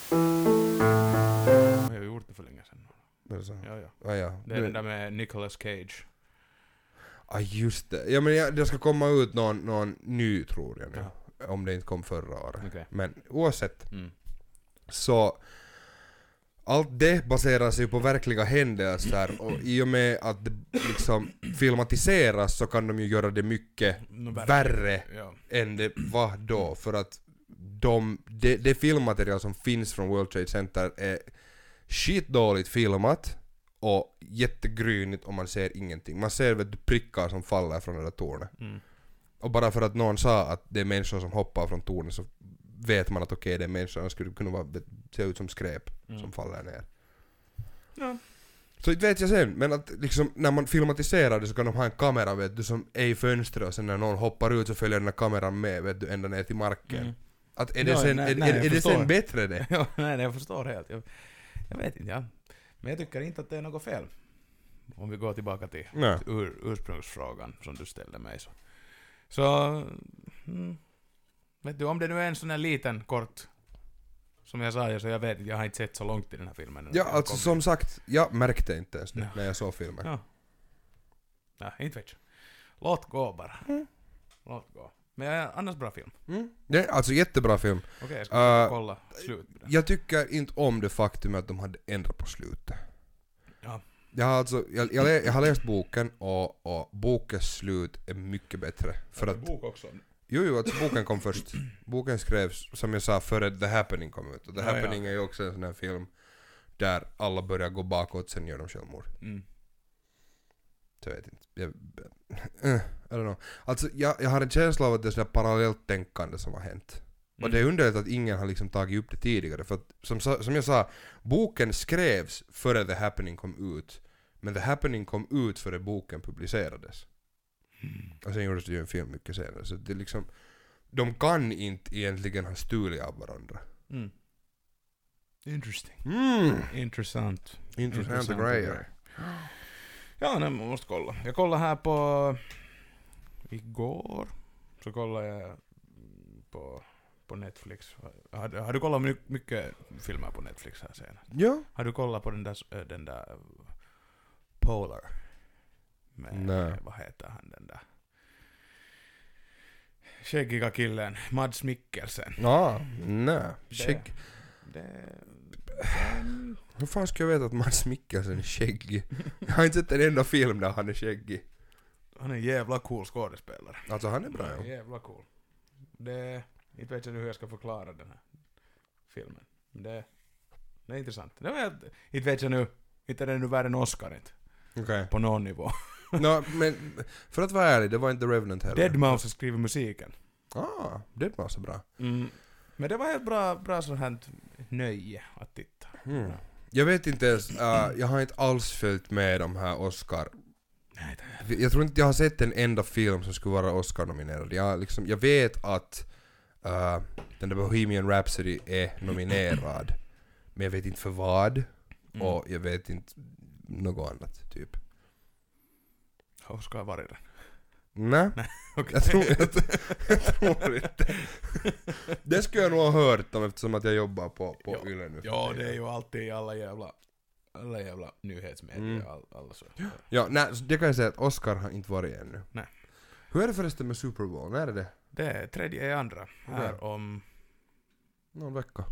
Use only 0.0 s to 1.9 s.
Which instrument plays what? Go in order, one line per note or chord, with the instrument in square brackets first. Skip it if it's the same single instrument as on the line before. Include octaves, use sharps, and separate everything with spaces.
[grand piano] E3
A3
A2
A2
[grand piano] C3 [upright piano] C5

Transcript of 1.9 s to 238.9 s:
har ju gjort det för länge sedan. Är det så? Ja, ja. Ah, ja. Det är den där med Nicolas Cage. Ah, just det. Ja men jag, det ska komma ut någon, någon ny tror jag nu. Om det inte kom förra året. Okej. Men oavsett, Mm. så allt det baserar sig på verkliga händelser och i och med att det liksom filmatiseras så kan de ju göra det mycket No, värre Ja. än det var då för att de, det, det filmmaterial som finns från World Trade Center är skitdåligt filmat och jättegrynigt och man ser ingenting. Man ser vet du, prickar som faller från det där tornet. Mm. Och bara för att någon sa att det är människor som hoppar från tornet så vet man att okej det är människor som skulle kunna vara, se ut som skräp Mm. som faller ner. Ja. Så inte vet jag sen, men att liksom när man filmatiserar det så kan de ha en kamera vet du som är i fönstret och sen när någon hoppar ut så följer den här kameran med vet du ända ner till marken. Mm. Att är det sen, nej, är, nej, är, är det sen bättre det? ja, nej, nej, jag förstår helt. Jag, jag vet inte, ja. Men jag tycker inte att det är något fel. Om vi går tillbaka till ur, ursprungsfrågan som du ställde mig. Så, så mm, vet du, om det nu är en sån här liten, kort, som jag sa, så jag vet jag har inte sett så långt i den här filmen. Ja, alltså som sagt, jag märkte inte ens det Nej. när jag såg filmen. Ja. Nej, inte vet jag. Låt gå bara. Låt gå. Men ja, annars bra film. Mm. Det är alltså jättebra film. Okej, jag ska Uh, kolla slut. Jag tycker inte om det faktum att de hade ändrat på slutet. Ja. Jag har alltså, jag, jag, jag har läst boken och, och bokens slut är mycket bättre. För att, bok också. Jo jo, alltså boken kom först. Boken skrevs, som jag sa, före The Happening kom ut. Och The Ja, ja. Happening är ju också en sån här film där alla börjar gå bakåt, sen gör de självmord. Mm. Så jag vet inte. Jag, äh, I don't know. Alltså jag, jag har en känsla av att det är sådär parallellt tänkande som har hänt. Och Mm. det är underligt att ingen har liksom tagit upp det tidigare för att som, som jag sa, boken skrevs före The Happening kom ut. Men The Happening kom ut före boken publicerades. Och sen gjordes det ju en film mycket senare så det är liksom de kan inte egentligen ha stulit av varandra. Mm. Interesting. Mm. Intressant. Intressanta grejer. Ja, nej, man måste kolla. Jag kollade här på... Igår. Så kollade jag på, på Netflix. Har, har du kollat my, mycket filmer på Netflix här senast? Ja. Har du kollat på den där, den där äh, Polar? Med, Nej. vad heter han den där? Skäggiga killen, Mads Mikkelsen. Ja, nej. Skägg. Det, Hur fan ska jag veta att Mads Mikkelsen är skäggig? Jag har inte sett en enda film där han är skäggig. han är en jävla cool skådespelare. Alltså han är bra ja. Jävla cool. Det, inte vet jag hur jag ska förklara den här filmen. Men det, det är intressant. Det var, inte vet jag nu, inte är det nu värd en Oscar inte. Okej. På någon nivå. Nå, men för att vara ärlig, det var inte Revenant heller. Deadmau5 har skrivit musiken. Ah, Deadmau5 är bra. Mm. Men det var ett bra, bra sånt här nöje att titta. Mm. Jag vet inte ens, äh, jag har inte alls följt med de här Oscar... Nej, det Jag tror inte jag har sett en enda film som skulle vara Oscar-nominerad. Jag, liksom, jag vet att äh, den där Bohemian Rhapsody är nominerad. Men jag vet inte för vad. Mm. Och jag vet inte något annat, typ. Har varit den. Nej, Okej. jag, tror, jag, jag tror inte. Det skulle jag nog ha hört om eftersom att jag jobbar på, på Ja. Yle nu. Ja, det är ju alltid i alla jävla, alla jävla nyhetsmedier. Mm. All, alla så. Ja, nej, så det kan jag säga att Oscar har inte varit ännu. Nej. Hur är det förresten med Super Bowl? När är det? Det är tredje i andra här Okej. om... Någon vecka.